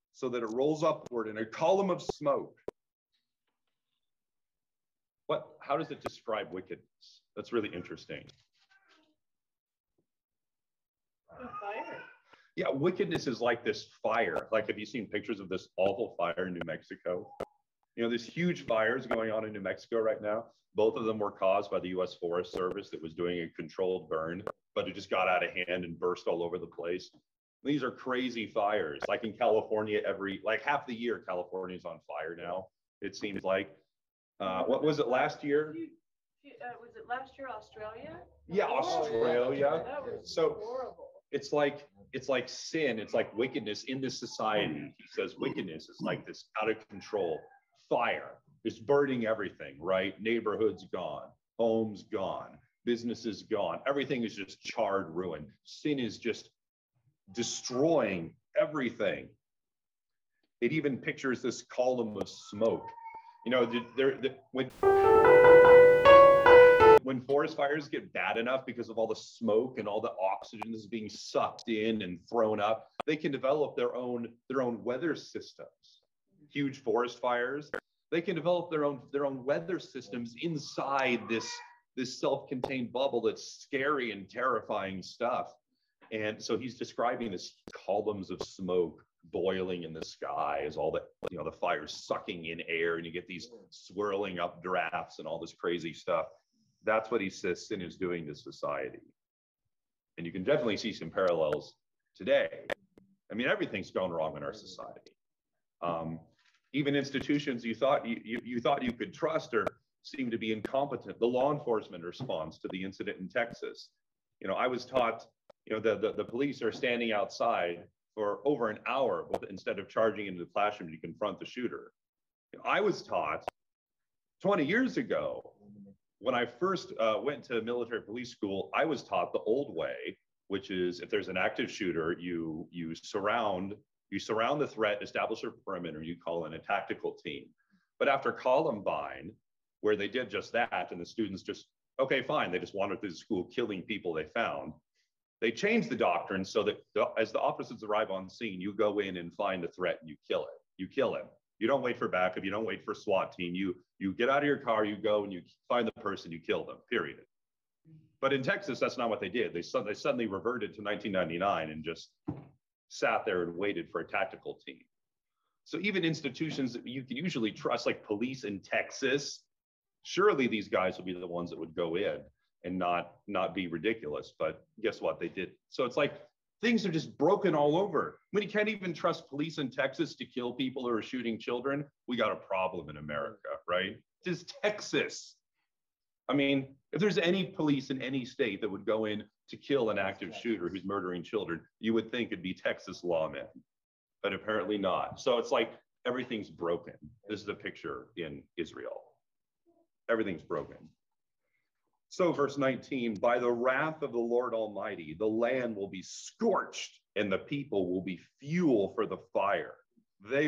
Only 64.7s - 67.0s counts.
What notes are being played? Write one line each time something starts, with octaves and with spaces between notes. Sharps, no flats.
G4
A4
A4
B4
B4
B4
C#5
B4
A4